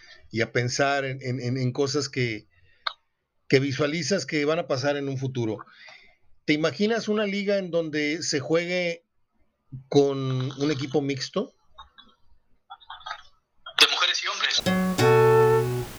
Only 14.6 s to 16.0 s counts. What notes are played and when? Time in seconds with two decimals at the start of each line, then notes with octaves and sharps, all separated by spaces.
14.66 F#3
14.98 B2 F#4 A4 G#5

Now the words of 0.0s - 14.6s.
y a pensar en, cosas que, que visualizas que van a pasar en un futuro. ¿Te imaginas una liga en donde se juegue con un equipo mixto? De mujeres y hombres.